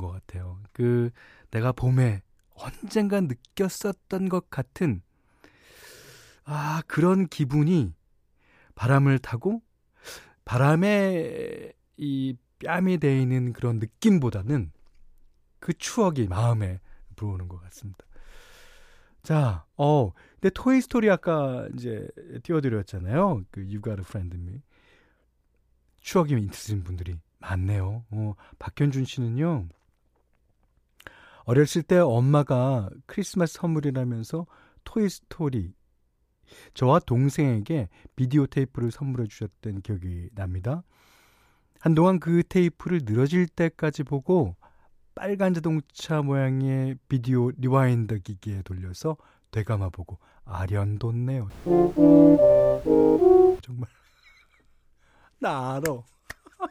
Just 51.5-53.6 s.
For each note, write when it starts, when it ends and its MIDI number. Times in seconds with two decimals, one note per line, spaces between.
51.66 51.85 50
51.66 51.85 53
51.66 51.85 65
51.66 51.85 66
51.97 52.35 52
51.97 52.35 62
52.37 52.75 48
52.37 52.75 60
52.37 52.75 74
52.85 53.17 51
52.85 53.17 60
52.85 53.17 63
52.85 53.17 68
52.85 53.17 70
53.19 53.50 65
53.19 53.50 66